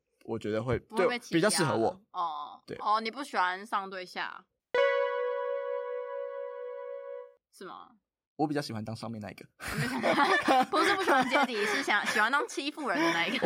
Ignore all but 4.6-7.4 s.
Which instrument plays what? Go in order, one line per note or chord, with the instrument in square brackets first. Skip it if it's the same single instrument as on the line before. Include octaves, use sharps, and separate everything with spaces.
[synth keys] B4 C#5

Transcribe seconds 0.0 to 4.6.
我觉得会对比较适合我。。哦，对哦，你不喜欢上对下